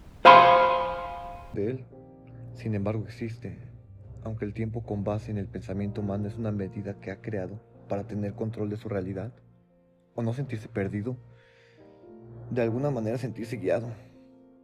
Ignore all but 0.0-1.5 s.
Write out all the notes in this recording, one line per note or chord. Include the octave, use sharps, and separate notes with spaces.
C5 F5 G#5 B5 C6